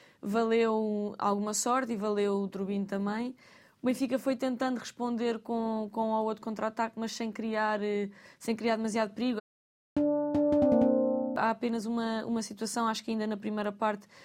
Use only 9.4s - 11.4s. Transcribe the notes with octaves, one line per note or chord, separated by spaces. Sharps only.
D4
D4
D4
C4
A#3
C4